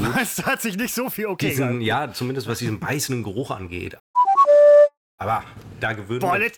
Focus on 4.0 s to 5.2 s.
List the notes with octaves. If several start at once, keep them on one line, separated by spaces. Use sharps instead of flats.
B5
G5
C#6
D5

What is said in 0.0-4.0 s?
Du weißt, hat sich nicht so viel okay diesen, Ja, zumindest was diesen beißenden Geruch angeht.